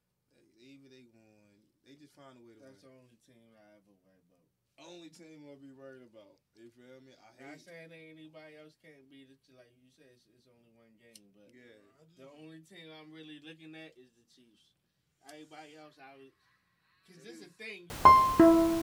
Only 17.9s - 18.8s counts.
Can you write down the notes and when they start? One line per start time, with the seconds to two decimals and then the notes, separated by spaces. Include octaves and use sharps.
18.05 C6
18.40 E4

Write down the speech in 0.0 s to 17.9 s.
they, either they going, they just find a way to That's the only team I ever worry about. Only team I'll be worried about. You feel me? I Not hate. saying that anybody else can't beat it. Like you said, it's, it's only one game. But Yeah. The only team I'm really looking at is the Chiefs. Everybody else, I would. Because this is the thing.